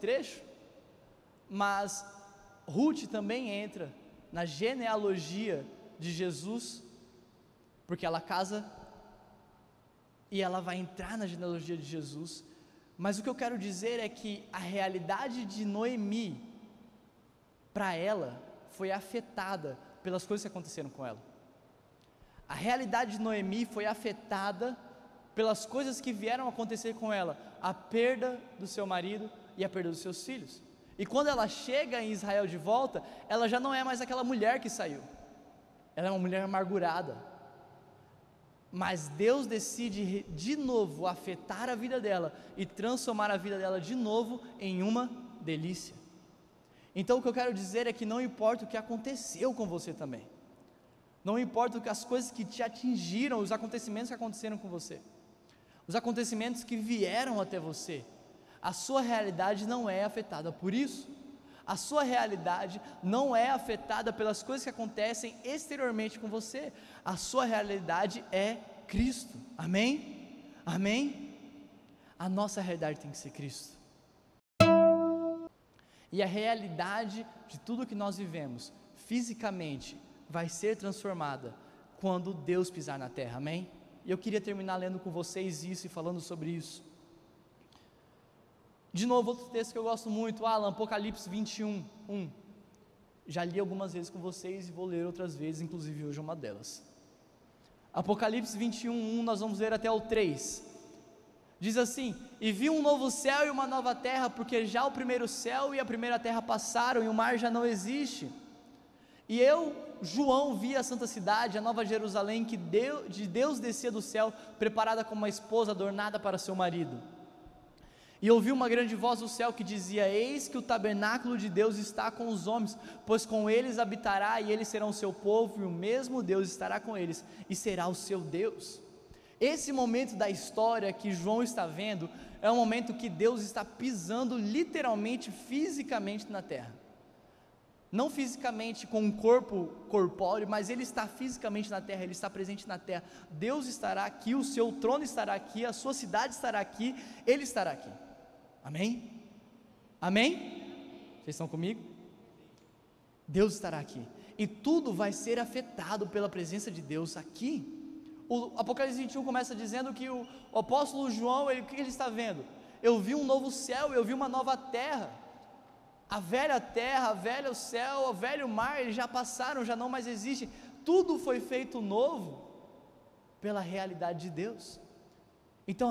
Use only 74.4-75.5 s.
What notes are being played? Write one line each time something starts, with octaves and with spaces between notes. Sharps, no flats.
E4